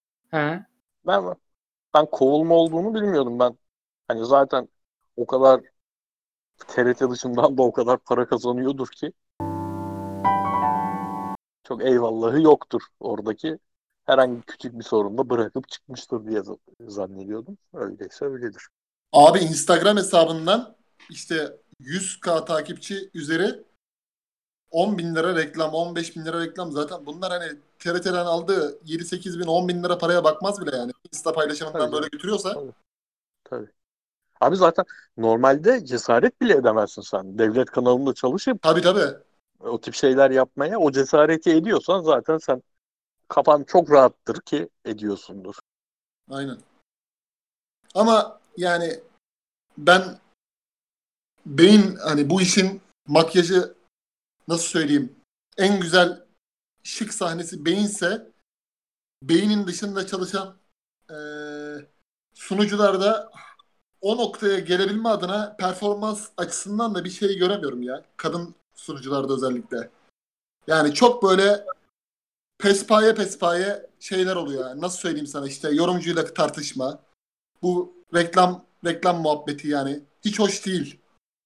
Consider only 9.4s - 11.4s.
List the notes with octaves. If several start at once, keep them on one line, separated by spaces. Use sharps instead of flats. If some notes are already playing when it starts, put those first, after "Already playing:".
Already playing: G2 E3 G3 C#4 A5
G5 B5
C#6
B5
F#5 A5